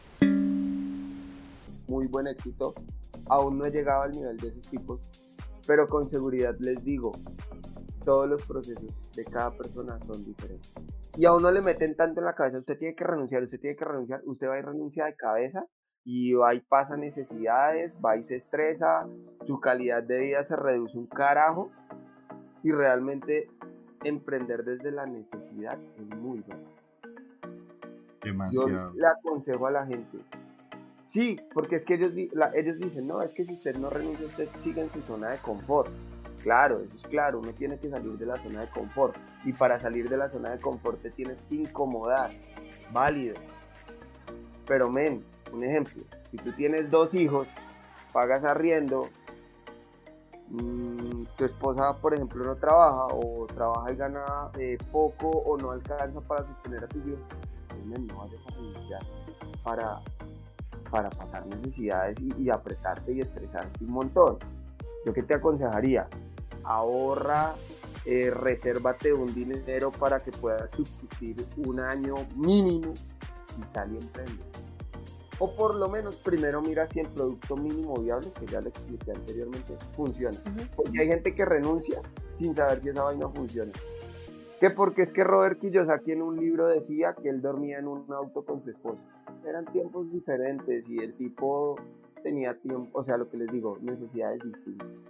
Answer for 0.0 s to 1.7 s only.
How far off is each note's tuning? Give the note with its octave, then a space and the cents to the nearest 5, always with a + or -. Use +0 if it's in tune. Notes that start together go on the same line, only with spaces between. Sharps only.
G3 +15 C#4 +0